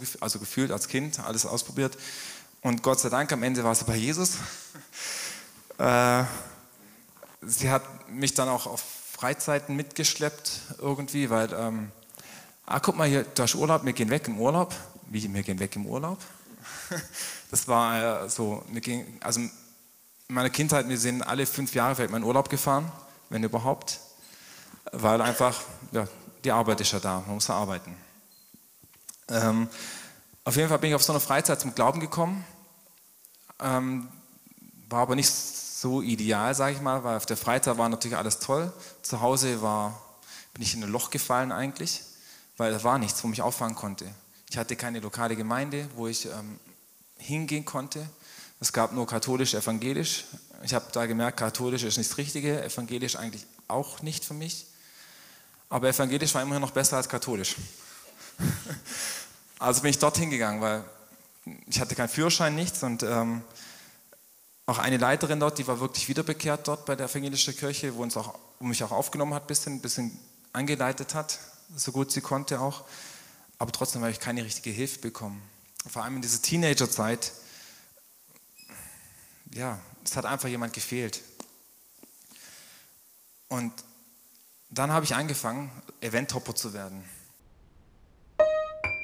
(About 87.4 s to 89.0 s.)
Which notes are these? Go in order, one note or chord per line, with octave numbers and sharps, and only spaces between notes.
D#5
D7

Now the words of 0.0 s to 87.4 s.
also gefühlt als Kind, alles ausprobiert. Und Gott sei Dank, am Ende war sie bei Jesus. Äh, sie hat mich dann auch auf Freizeiten mitgeschleppt irgendwie, weil, ähm, ah, guck mal hier, du hast Urlaub, wir gehen weg im Urlaub. Wie, wir gehen weg im Urlaub? Das war äh, so, wir gingen, also in meiner Kindheit, wir sind alle fünf Jahre vielleicht mal in Urlaub gefahren wenn überhaupt, weil einfach, ja, die Arbeit ist ja da, man muss ja arbeiten. Ähm, auf jeden Fall bin ich auf so eine Freizeit zum Glauben gekommen, ähm, war aber nicht so ideal, sage ich mal, weil auf der Freizeit war natürlich alles toll. Zu Hause war, bin ich in ein Loch gefallen eigentlich, weil es war nichts, wo mich auffangen konnte. Ich hatte keine lokale Gemeinde, wo ich ähm, hingehen konnte. Es gab nur katholisch, evangelisch. Ich habe da gemerkt, katholisch ist nicht das Richtige, evangelisch eigentlich auch nicht für mich. Aber evangelisch war immerhin noch besser als katholisch. also bin ich dorthin gegangen, weil ich hatte keinen Führerschein, nichts. Und ähm, auch eine Leiterin dort, die war wirklich wiederbekehrt dort bei der evangelischen Kirche, wo, uns auch, wo mich auch aufgenommen hat, ein bisschen, bisschen angeleitet hat, so gut sie konnte auch. Aber trotzdem habe ich keine richtige Hilfe bekommen. Vor allem in dieser Teenagerzeit ja, es hat einfach jemand gefehlt. Und dann habe ich angefangen, Eventhopper zu werden.